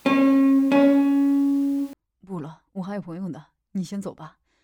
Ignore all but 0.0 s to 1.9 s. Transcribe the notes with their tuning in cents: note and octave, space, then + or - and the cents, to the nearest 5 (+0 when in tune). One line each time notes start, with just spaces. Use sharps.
C#4 -35
C#4 +15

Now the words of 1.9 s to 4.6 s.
不了，我还有朋友呢，你先走吧。